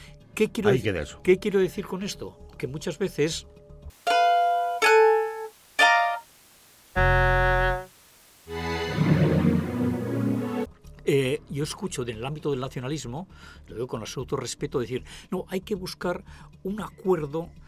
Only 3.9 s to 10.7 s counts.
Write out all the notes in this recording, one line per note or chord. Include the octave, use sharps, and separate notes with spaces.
B4 F5
A4 G#5 F#6
D5 D#5 F5 A#5
F1 F#3
E2 G#4 F#5 A5 B5 C7
F2 A2 D3 D#3 F3 F#3
F2 A#3
F#2 A#2 B3
A#2 G#3 C#4
B3 A4 C#5